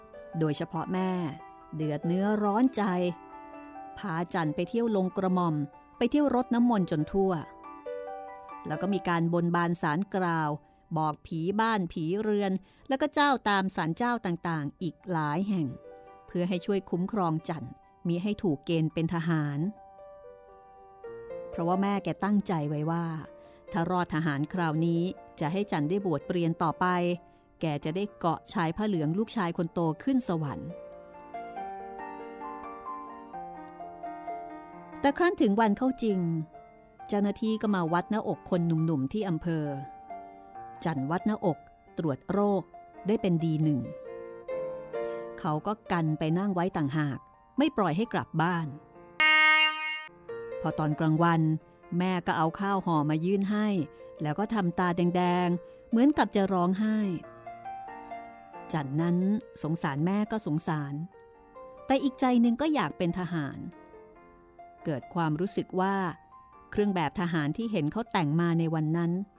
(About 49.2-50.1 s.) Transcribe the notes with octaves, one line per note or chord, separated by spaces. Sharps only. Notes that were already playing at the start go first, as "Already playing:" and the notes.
Already playing: D#4